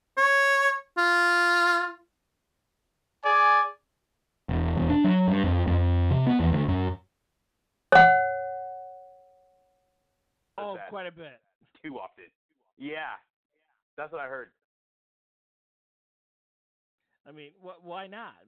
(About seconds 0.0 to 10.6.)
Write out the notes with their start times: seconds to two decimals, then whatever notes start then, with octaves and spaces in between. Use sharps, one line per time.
0.18 C#5
0.98 F4
3.24 G#4 D5 G#5
4.49 E1
4.77 E1
4.90 D4
5.04 F#3
5.28 G2
5.44 F2
5.67 F2
6.11 C3
6.27 B3
6.40 E2
6.52 D2
6.68 F#2
7.92 C#5 F#5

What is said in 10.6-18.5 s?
oh, that quite a bit. too often. Yeah, that's what I heard. I mean, wh- why not,